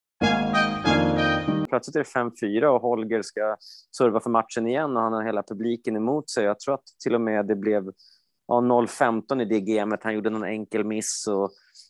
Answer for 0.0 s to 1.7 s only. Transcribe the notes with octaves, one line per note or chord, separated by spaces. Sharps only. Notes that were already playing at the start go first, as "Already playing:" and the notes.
G#1 G#2 D#3 A#3 F5 G#5
D#5 G5
F2 D#3 A#3 D4 F5 G#5
D#5 G5
D#3 G3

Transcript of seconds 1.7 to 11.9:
Plötsligt är det 5-4 och Holger ska serva för matchen igen och han har hela publiken emot sig. Jag tror att till och med det blev ja, 0-15 i det gamet. Han gjorde någon enkel miss och,